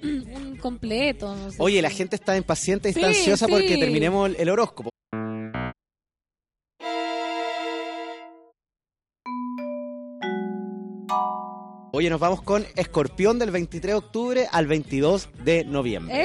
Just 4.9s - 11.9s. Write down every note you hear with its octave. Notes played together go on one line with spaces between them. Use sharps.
A2
B1
E4 A#4 F5
B3
D5
F#3 G#3 F#4
D#5 F#5 G#5 A#5 B5 D6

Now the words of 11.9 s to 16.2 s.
Oye, nos vamos con Escorpión del 23 de octubre al 22 de noviembre.